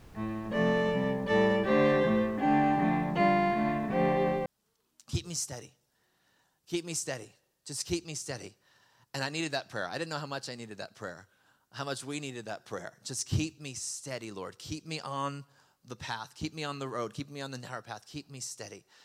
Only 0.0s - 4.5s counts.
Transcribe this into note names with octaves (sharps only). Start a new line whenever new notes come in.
A2 A3
C3 F3 A3 A4 D5
C3 G3
A2 G3 A4 D5
D3 A3 G4 C5
A2 A3
D3 A3 D4 G4
D3 F3 A3
D3 G3 F4
D3 A3
D3 F3 A3 G4 C5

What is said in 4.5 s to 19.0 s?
Keep me steady. Keep me steady. Just keep me steady. And I needed that prayer. I didn't know how much I needed that prayer, how much we needed that prayer. Just keep me steady, Lord. Keep me on the path. Keep me on the road. Keep me on the narrow path. Keep me steady.